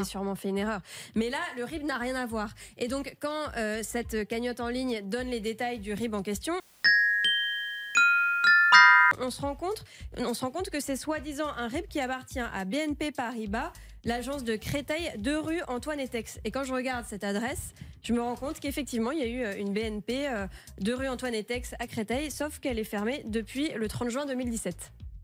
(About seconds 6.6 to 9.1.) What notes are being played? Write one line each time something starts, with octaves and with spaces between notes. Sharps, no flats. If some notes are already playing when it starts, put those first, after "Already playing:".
G#6 A#6
G7
F6 D#7
F6 A6
B5 D#6 F6 G6 A#6 C7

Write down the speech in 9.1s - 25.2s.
on se rend compte, on se rend compte que c'est soi-disant un RIB qui appartient à BNP Paribas, l'agence de Créteil, deux rue Antoine Etex. Et quand je regarde cette adresse, je me rends compte qu'effectivement, il y a eu euh, une BNP, euh, deux rue Antoine Etex à Créteil, sauf qu'elle est fermée depuis le 30 juin 2017.